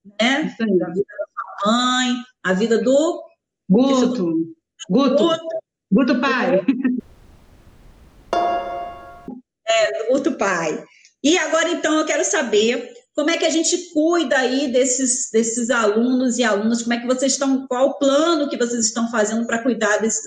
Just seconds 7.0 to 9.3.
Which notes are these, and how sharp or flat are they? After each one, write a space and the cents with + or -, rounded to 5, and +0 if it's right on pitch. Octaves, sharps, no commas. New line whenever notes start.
C#5 -5 F5 +0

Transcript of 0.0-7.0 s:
né? A vida da sua mãe, a vida do Guto. Guto. Guto, Guto pai.